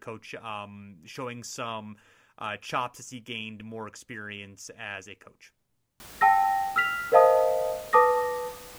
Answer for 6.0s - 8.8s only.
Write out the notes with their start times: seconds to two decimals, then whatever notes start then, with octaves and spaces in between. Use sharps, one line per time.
6.21 G5 A5 E6 A#6
6.76 E6 F6 B6 F7
7.12 A#4 C5 D#5 F5 A5 D#6
7.93 B4 A5 D6 D#6 A#6